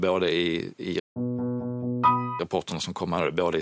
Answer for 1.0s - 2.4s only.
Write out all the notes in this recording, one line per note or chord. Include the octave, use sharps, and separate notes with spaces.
B2
B2
B2
B2
B2 B5 D#6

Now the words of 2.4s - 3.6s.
rapporterna som kom här, både i